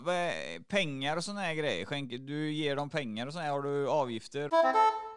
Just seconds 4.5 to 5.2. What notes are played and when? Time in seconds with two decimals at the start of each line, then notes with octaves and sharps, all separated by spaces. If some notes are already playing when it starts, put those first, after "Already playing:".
4.52 E4
4.63 C4
4.74 A4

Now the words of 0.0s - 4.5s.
vad är, pengar och sådana här grejer. Skänker, du ger dem pengar och sådana här. Har du avgifter